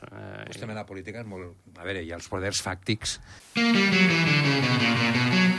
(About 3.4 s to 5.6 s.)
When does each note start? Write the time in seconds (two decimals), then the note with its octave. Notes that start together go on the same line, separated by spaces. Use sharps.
3.57 A#3
3.75 G3
3.92 F#3
4.10 E3
4.27 D3
4.45 C#3
4.62 B2
4.80 A#2
4.97 A#2
5.14 B2
5.32 F#3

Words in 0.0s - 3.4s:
Eh, Pues també la política és molt... A veure, hi ha els poders fàctics